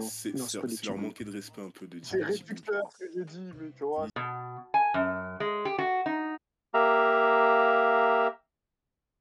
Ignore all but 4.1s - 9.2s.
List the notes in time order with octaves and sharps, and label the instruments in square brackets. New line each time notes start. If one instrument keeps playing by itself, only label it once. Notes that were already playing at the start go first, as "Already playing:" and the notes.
[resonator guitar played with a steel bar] B2
G#5
F#2
G#3
G4
F#4
D#4
[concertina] A#3 G4 E5 F5 A#5